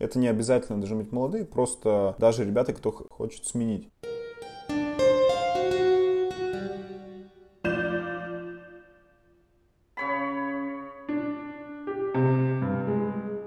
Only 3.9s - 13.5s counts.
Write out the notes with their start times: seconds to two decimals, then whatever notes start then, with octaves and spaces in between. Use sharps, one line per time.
4.03 A#4
4.42 G5
4.69 D4
4.99 C5
5.29 F5
5.55 F#4
5.71 F#4
6.31 F#4
6.53 G3
7.64 F3 D5 G6 E7
9.97 C#3 C#5 B5
11.09 D4
11.87 G4
12.14 C3
12.62 G2
12.87 G#3